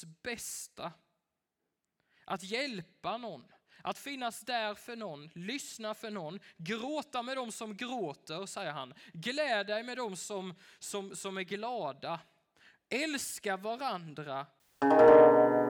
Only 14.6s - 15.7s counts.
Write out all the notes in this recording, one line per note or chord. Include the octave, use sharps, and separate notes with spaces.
C#3
D#3
B2
D3